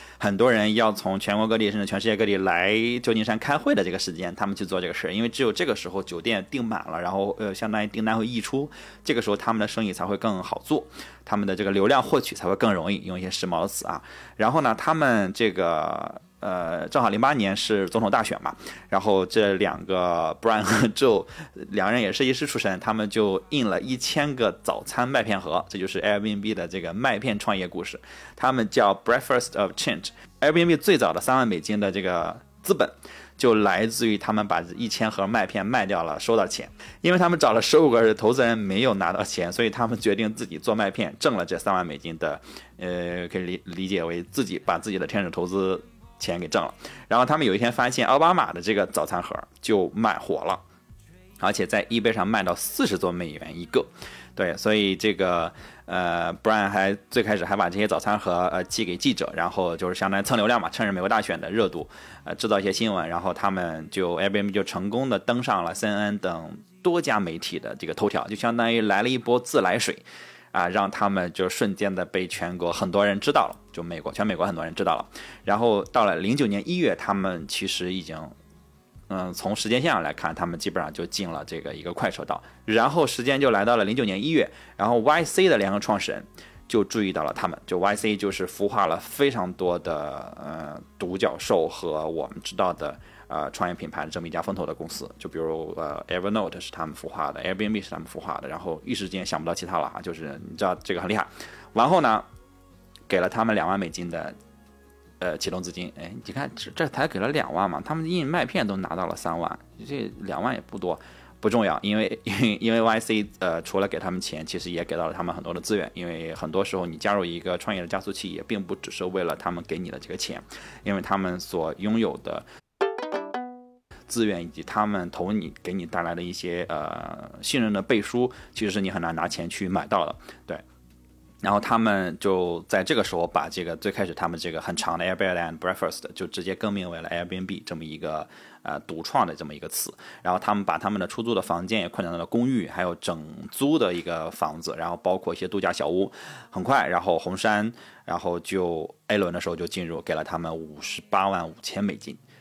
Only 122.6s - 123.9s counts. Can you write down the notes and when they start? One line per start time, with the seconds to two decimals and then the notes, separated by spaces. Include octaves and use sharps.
122.81 G4 A4 F5
122.98 D#4 B4
123.12 G3 D4 E4
123.34 B3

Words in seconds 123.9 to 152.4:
资源以及他们投你给你带来的一些呃信任的背书，其实是你很难拿钱去买到的。对。然后他们就在这个时候把这个最开始他们这个很长的 Airbnb and Breakfast 就直接更名为了 Airbnb 这么一个 呃独创的这么一个词。然后他们把他们的出租的房间也扩展到了公寓，还有整租的一个房子，然后包括一些度假小屋。很快，然后红杉，然后就 A 轮的时候就进入，给了他们五十八万五千美金。